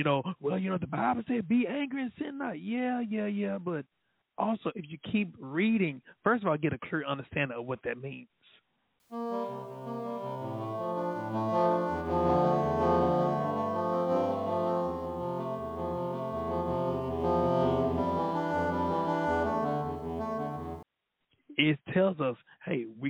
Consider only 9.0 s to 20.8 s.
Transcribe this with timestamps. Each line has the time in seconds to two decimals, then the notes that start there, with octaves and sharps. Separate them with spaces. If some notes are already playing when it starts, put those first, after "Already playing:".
9.12 A#3
9.30 G3
9.49 C3
9.67 C3
9.85 A#3
10.03 G3
10.22 C3
10.40 A2
10.59 A3
10.78 F3
10.96 D4
11.15 A2
11.33 A3
11.52 F3
11.69 D4
11.88 E2
12.07 F3
12.25 D3
12.43 A3
12.62 E2
12.80 F3
12.99 D3
13.17 A3
13.35 G2
13.54 A3
13.72 F3
13.91 C4
14.10 G2
14.27 A3
14.46 F3
14.65 C4
14.83 E2
15.01 F3
15.20 C3
15.38 A3
15.57 E2
15.75 F3
15.94 C3
16.12 A3
16.31 E2
16.48 F3
16.67 C3
16.86 E2
17.04 E2
17.22 F3
17.42 C3
17.60 E2
17.77 F2
17.96 G3
18.15 E3
18.34 D4
18.52 F2
18.71 G3
18.89 E3
19.07 D4
19.26 E2
19.44 A3
19.62 D3
19.81 E2
19.99 E2
20.18 A3
20.36 D3
20.55 E2